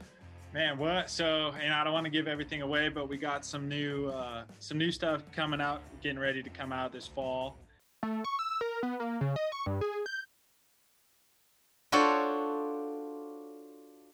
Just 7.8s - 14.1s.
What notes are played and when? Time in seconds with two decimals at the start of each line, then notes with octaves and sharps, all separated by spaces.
8.03 A3
8.24 C#6
8.39 E6
8.61 A#4
8.83 B3
9.00 A#3
9.21 C#3
9.36 D#5
9.52 C#6
9.66 G2
9.81 G#4
10.06 G6
11.92 D4 F4 F#4 A4 C5 C#5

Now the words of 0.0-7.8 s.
Man, what? So, and I don't want to give everything away, but we got some new uh, some new stuff coming out, getting ready to come out this fall,